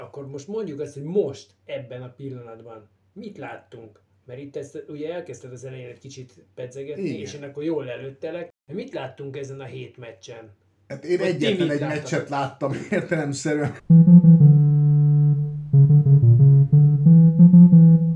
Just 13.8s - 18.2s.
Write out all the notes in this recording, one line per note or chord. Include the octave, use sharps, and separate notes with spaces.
E3
F3
E3
D3
C#3
D3
C#3
A#2
C#3
D3
E3
F3
F3
E3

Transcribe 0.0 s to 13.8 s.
akkor most mondjuk azt, hogy most, ebben a pillanatban mit láttunk. Mert itt ezt ugye elkezdted az elején egy kicsit pedzegetni, Igen. és én akkor jól előttelek. Mit láttunk ezen a hét meccsen? Hát én Vagy egyetlen egy láttatok? meccset láttam értelemszerűen